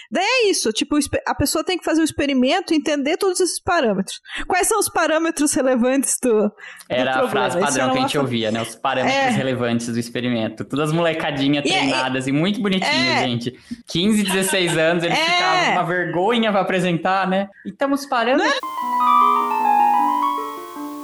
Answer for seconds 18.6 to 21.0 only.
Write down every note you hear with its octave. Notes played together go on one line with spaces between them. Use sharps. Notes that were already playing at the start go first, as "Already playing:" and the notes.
D#4 C6
B3 B5
B5
B3 D#6
D6
G#4 C6
D#4 A#5
A5
B3
G#5
F4 A#5
B5
D4
C6
D4 C#6
A4
F4
D4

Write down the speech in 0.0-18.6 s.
Daí é isso. Tipo, a pessoa tem que fazer o experimento e entender todos esses parâmetros. Quais são os parâmetros relevantes do. Era a problema. frase Isso padrão era que a gente ouvia, né? Os parâmetros É. relevantes do experimento. Todas as molecadinhas E é- treinadas e muito bonitinhas, É. gente. 15, 16 anos, eles É. ficavam uma vergonha pra apresentar, né? Então, os parâmetros